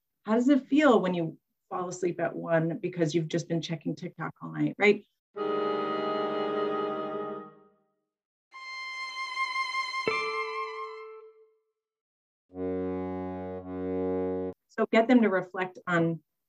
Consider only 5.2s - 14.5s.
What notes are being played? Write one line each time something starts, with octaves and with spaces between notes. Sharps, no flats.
D2 D#3 G3 G#3 G#4 D#5
C6
A4 D6
F#2
F#2